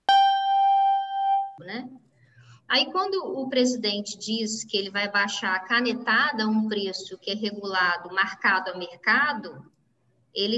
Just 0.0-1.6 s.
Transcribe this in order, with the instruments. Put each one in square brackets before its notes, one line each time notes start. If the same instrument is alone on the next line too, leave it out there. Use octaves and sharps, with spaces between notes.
[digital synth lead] G5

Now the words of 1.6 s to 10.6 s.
né? Aí, quando o presidente diz que ele vai baixar a canetada a um preço que é regulado, marcado a mercado, ele